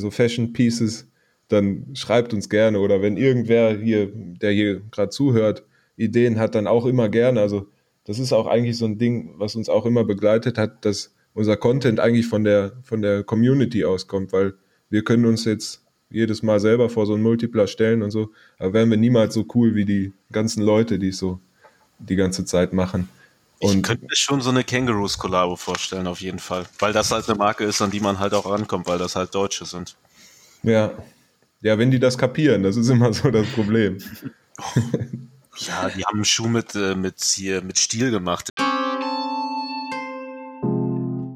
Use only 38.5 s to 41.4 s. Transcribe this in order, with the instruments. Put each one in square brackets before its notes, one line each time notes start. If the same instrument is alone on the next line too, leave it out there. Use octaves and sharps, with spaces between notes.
[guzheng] C4 C#4 C#5 [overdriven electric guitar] G4
[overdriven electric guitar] A5
[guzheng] C5
[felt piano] C3 F3 G#3